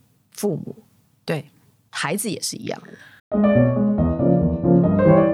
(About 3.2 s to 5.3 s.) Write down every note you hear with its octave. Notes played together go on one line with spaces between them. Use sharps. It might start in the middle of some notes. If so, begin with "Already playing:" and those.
G#3 D#5
D5
B2 C#5
G#3
E2 D#5
C#3 F3 A#3 D5
E2
C#3 F3 A#3
G2 D#5
C5
E3 G3 C#5
D5